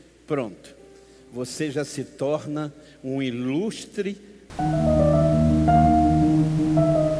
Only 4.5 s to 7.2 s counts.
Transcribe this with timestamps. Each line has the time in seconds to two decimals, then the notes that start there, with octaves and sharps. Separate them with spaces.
4.59 D#3 F#5
4.73 D#2 E5
4.87 D#5
4.95 D#3 D5
5.13 D#3 E5
5.32 D#2
5.50 D#3
5.68 D#2 F5
5.86 D#3
6.05 D#3
6.22 D#3
6.41 D#3
6.59 D#3
6.77 D3 E5
6.95 D#5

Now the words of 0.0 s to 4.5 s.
pronto, você já se torna um ilustre,